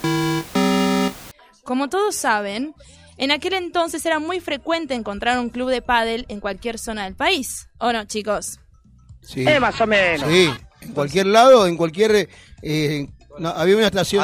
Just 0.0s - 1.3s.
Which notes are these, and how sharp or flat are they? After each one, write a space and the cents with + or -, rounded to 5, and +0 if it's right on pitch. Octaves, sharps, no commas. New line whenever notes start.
D#3 +0 E4 +0
F#3 +40 C4 -25 G#4 -35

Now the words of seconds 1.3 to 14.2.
Como todos saben, en aquel entonces era muy frecuente encontrar un club de pádel en cualquier zona del país. ¿O no, chicos? Sí. Eh, más o menos. Sí, en cualquier lado, en cualquier... eh, no, había una estación...